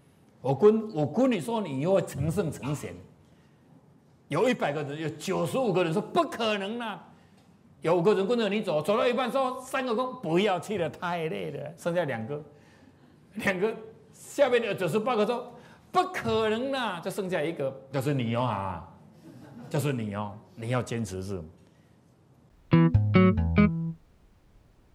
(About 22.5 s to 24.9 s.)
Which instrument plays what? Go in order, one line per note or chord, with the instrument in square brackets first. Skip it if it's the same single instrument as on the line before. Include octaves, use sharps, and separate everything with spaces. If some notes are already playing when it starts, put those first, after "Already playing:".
[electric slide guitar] E3 [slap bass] B3
[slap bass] G#2
[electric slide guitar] F#3 [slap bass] A3
[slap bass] E2
[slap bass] E3 [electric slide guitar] G#3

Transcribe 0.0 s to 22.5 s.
我跟我跟你说，你以后成圣成贤。有一百个人，有九十五个人说不可能啦。有五个人跟着你走，走到一半说三个工不要去了，太累了，剩下两个，两个下面的九十八个说不可能啦，就剩下一个，就是你哦啊。就是你哦，你要坚持是。